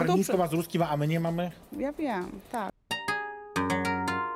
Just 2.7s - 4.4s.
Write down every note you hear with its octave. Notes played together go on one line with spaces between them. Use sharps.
A#5
G#4
F#2
F#3
A#4
F4